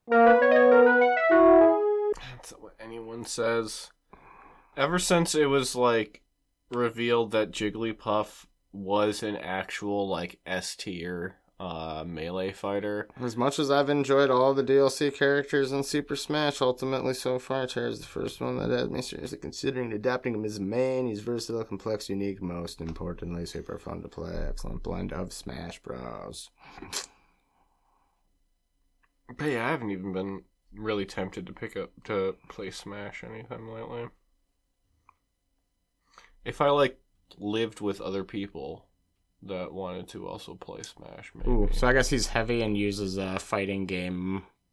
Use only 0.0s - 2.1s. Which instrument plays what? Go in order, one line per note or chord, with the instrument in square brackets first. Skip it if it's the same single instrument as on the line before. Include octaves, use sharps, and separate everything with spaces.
[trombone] A#3 [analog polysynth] A#4
[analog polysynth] B4
[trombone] B3 [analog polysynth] C#5
[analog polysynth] D#5
C#5
A#4
B4
F#5
E5
[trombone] E4 [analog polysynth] F#4
[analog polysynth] G#4